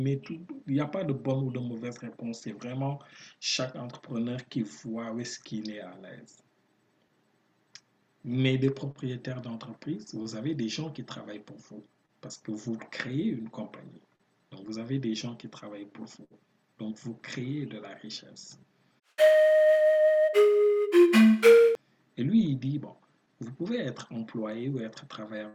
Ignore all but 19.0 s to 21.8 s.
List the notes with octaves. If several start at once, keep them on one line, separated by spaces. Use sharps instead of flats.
D#5
G#4
F4
A3
A#4